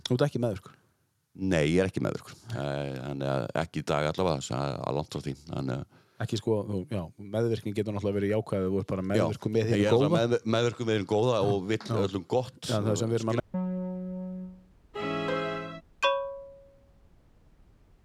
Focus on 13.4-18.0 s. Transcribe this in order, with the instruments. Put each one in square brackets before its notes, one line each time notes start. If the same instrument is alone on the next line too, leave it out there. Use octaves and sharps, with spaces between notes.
[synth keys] F#3
[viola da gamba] G#2 E3 C#4 [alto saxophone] G#4 [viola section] E5
[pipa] C5
[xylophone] C#5 B5 C#6 G6 D#7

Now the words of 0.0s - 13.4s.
Þú ert ekki sko. Nei, ég er ekki meðvirkur að ekki í dag allavega að langt frá því að Ekki sko, þú, já, meðvirkning getur náttúrulega verið jákvæðið, þú ert bara Já, meðvirku með er góða. með, meðvirkum með þér góða og vill öllum gott Já, það sem við erum að